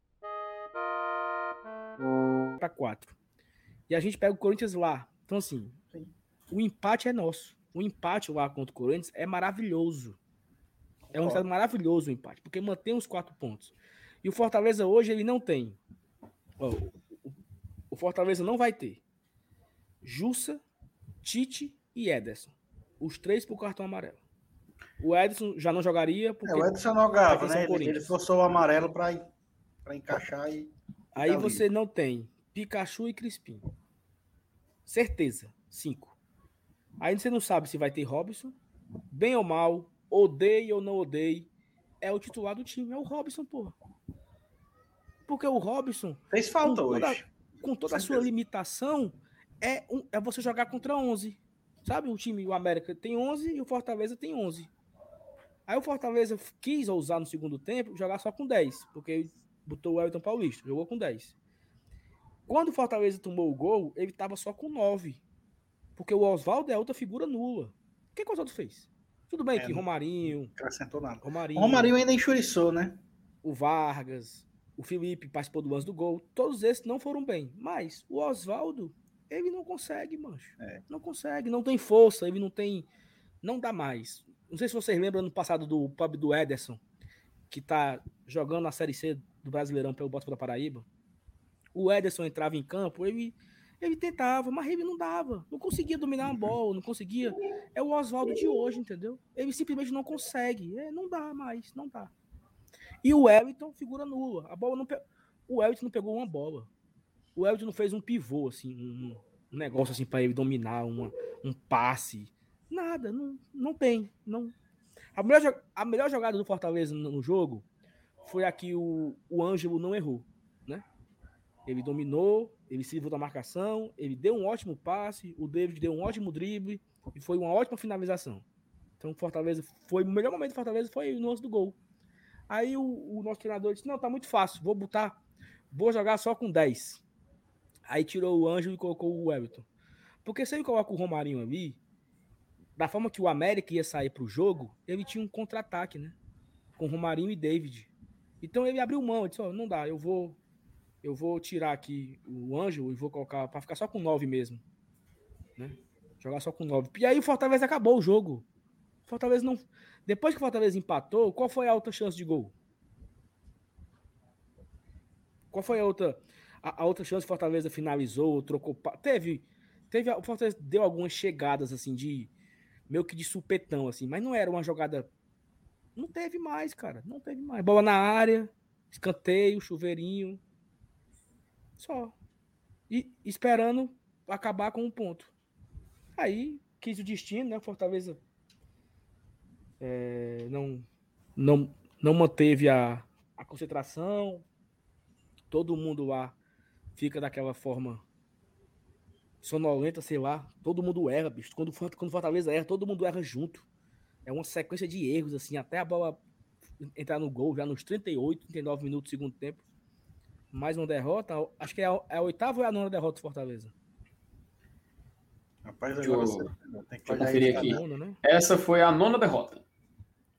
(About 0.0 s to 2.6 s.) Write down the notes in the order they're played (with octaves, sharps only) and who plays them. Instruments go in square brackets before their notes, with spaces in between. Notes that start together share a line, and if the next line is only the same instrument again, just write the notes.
[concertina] G#4 D#5
F4 A#4 D#5
A3
[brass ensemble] C3 [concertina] A#4